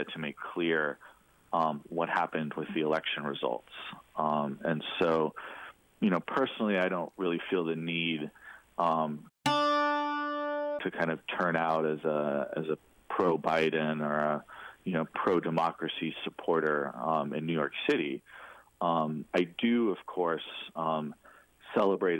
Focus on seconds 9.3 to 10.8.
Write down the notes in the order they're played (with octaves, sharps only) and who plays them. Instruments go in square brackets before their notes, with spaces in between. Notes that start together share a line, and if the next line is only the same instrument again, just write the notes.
[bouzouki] D4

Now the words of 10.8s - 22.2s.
to kind of turn out as a as a pro Biden or a you know pro democracy supporter um, in New York City. Um, I do, of course, um, celebrate